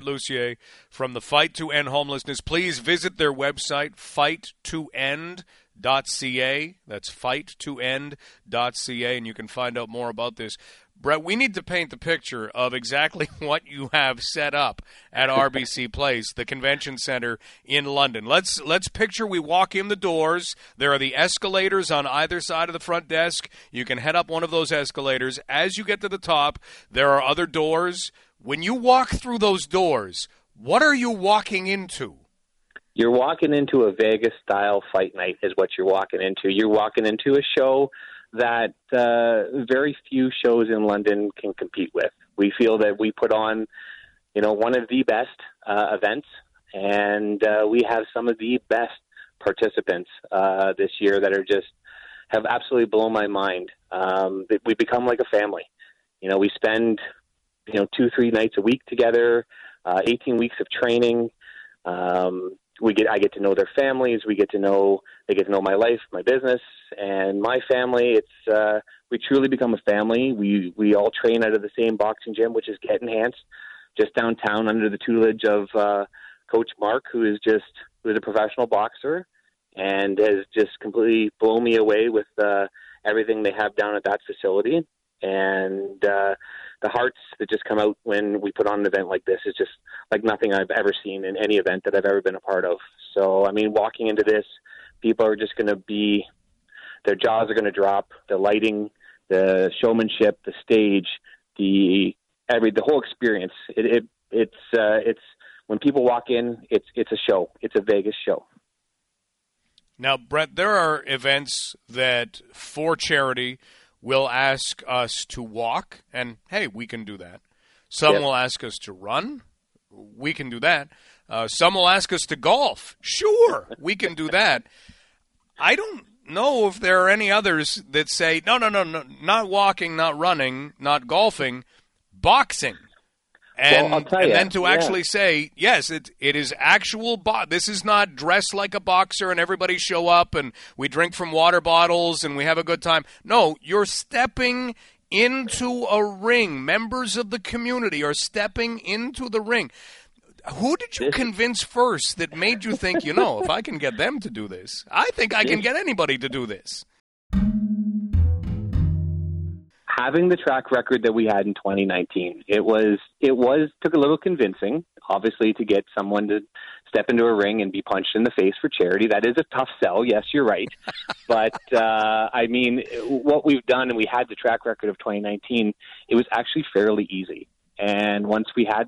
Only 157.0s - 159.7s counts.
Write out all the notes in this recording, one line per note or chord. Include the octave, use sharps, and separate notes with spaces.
G#3 A3
E2
E2 G#2
F2 D#3